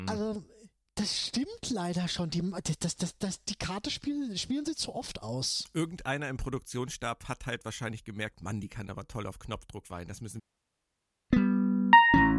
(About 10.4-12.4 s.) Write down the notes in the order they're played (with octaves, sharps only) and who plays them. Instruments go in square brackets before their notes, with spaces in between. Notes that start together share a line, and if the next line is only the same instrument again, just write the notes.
[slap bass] G3 B3
[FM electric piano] A#5
[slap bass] A1 E3 C#4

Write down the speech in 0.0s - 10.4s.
Hm. Also das stimmt leider schon. Die, das, das, das, die Karte spielen, spielen sie zu oft aus. Irgendeiner im Produktionsstab hat halt wahrscheinlich gemerkt, Mann, die kann aber toll auf Knopfdruck weinen. Das müssen